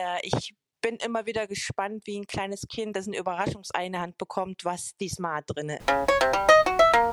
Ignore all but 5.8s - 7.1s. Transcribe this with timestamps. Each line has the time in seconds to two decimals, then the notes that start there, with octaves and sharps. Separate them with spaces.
5.88 C#3
6.08 C#5
6.21 C3
6.33 G3
6.49 D#5
6.66 F#4
6.79 E5
6.93 A#3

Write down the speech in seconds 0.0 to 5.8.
äh, ich bin immer wieder gespannt, wie ein kleines Kind, das eine Überraschungsei Hand bekommt, was diesmal drinne